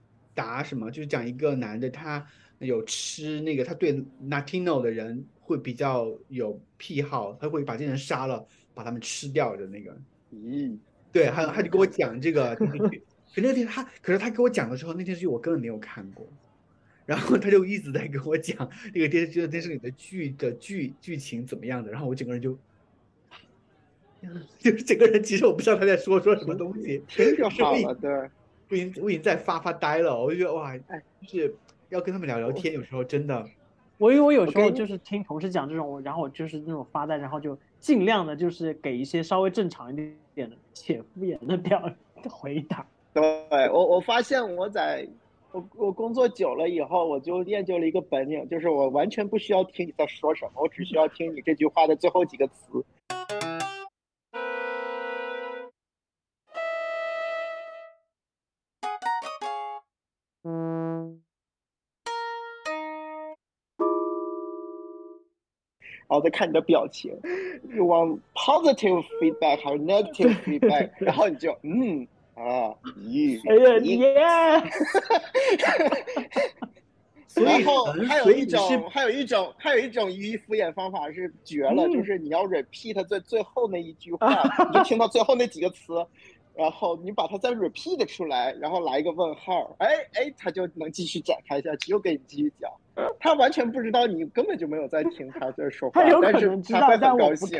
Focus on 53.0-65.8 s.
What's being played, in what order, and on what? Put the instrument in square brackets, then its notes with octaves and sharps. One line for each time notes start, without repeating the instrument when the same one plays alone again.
[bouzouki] F#4
G#3
E3
G4
[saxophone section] A#3 C4 B4
[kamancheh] D#5 E5
[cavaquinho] G#4 F#5 D#6
F#5 A#5
C#5 D#5 E5 D#6
G#4 C#5 F5
[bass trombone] E3
[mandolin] A#4
D#4
[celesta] E4 F4 G#4 D#5 B5 D6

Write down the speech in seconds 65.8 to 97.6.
然后再看你的表情。你往 positive feedback 还是 negative feedback，然后你就嗯 啊咦，哎呀咦耶！所 还有一种，还有一种，还有一种语义敷衍方法是绝了，嗯就是你要 repeat 最最后那一句话，你就听到最后那几个词，然后你把它再 repeat 出来，然后来一个问号，哎哎，他就能继续展开下去，又给你继续讲。他完全不知道你根本就没有在听他在说话他有，可但是能知道他会，但我不很高兴。